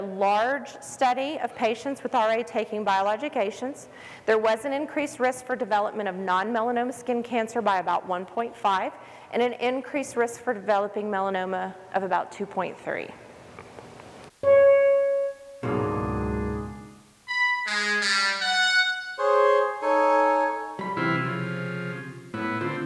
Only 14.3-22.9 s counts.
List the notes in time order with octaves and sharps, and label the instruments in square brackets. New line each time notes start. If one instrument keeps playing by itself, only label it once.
[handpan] C#5
[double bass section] C#2 [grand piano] G#2 [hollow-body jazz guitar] B2 F#3 A#3 [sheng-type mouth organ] D4 G#4
[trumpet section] B5
G#3
G3
F#5
[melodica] G#4 C5 C#5 C6
D#4 A4 C#5 G#5
[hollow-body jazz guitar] G3 B5
[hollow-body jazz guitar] C3 C4 C6 [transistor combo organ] E3 E4 F4
[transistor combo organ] C#3 F3
[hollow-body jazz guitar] A2 [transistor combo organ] B3 E4
[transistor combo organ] D3 C4 [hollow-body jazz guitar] F4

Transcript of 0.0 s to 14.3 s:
large study of patients with RA taking biologic agents. There was an increased risk for development of non-melanoma skin cancer by about 1.5 and an increased risk for developing melanoma of about 2.3.